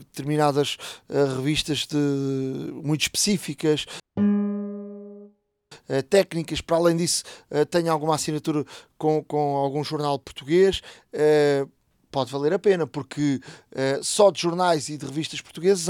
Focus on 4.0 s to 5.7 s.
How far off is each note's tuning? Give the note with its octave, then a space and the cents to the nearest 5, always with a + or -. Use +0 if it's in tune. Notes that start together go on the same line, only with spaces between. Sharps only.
G#3 -25 D5 +20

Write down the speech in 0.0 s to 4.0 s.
determinadas uh, revistas de, muito específicas,